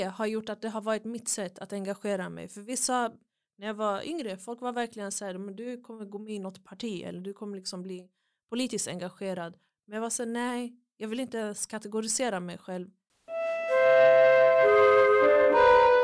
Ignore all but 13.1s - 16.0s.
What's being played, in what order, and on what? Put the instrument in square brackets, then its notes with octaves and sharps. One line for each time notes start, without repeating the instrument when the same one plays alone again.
[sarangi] E5
[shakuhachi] C5
[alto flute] G#4
[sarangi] D4
[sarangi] B4 [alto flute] A#5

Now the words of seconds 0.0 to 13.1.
har gjort att det har varit mitt sätt att engagera mig. För vissa, när jag var yngre, folk var verkligen så här, men du kommer gå med i något parti eller du kommer liksom bli politiskt engagerad. Men jag var så här, nej, jag vill inte ens kategorisera mig själv.